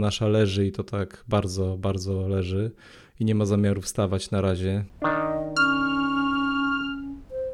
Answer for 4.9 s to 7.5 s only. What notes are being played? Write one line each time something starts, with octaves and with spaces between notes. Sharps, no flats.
D#3 D4 D#5
C#4 C#6 F6
C5